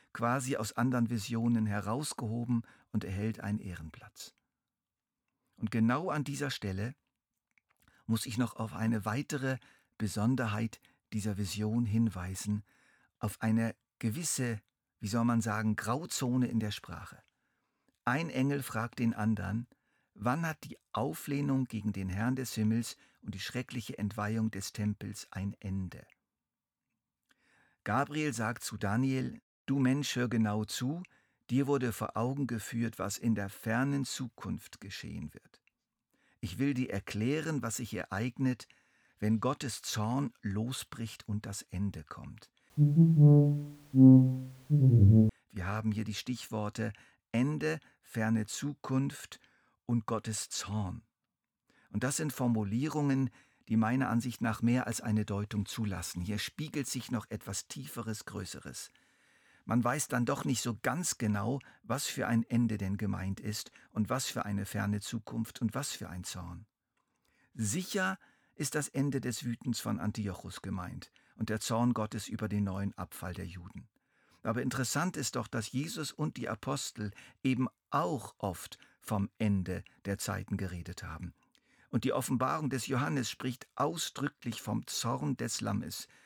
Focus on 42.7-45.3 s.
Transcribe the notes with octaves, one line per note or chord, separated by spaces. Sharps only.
D3
E3
D3
C3
D3
C3
A#2
G2
A2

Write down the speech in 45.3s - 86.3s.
Wir haben hier die Stichworte Ende, ferne Zukunft und Gottes Zorn. Und das sind Formulierungen, die meiner Ansicht nach mehr als eine Deutung zulassen. Hier spiegelt sich noch etwas Tieferes, Größeres. Man weiß dann doch nicht so ganz genau, was für ein Ende denn gemeint ist und was für eine ferne Zukunft und was für ein Zorn. Sicher ist das Ende des Wütens von Antiochus gemeint und der Zorn Gottes über den neuen Abfall der Juden. Aber interessant ist doch, dass Jesus und die Apostel eben auch oft vom Ende der Zeiten geredet haben. Und die Offenbarung des Johannes spricht ausdrücklich vom Zorn des Lammes,